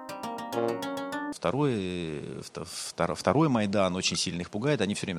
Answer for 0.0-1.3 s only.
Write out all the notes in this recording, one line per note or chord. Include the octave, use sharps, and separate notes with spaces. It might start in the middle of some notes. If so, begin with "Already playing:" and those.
Already playing: C4 D#4
G3
A#3
A#3
A#2 C#4
F#3
C#4
C#4
D4